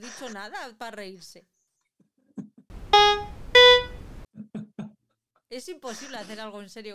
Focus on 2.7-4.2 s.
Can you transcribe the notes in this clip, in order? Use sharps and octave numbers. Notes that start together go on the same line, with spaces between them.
G#4
B4